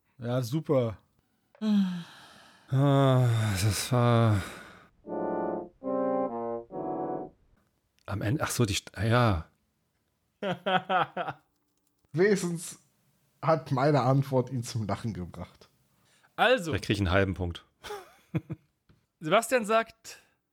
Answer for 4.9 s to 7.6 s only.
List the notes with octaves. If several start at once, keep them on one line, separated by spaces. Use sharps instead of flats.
A2 F3 F#3 G#3 D4
C#3 G3 C4
A#2
G#1 E2 D3 E3 F#3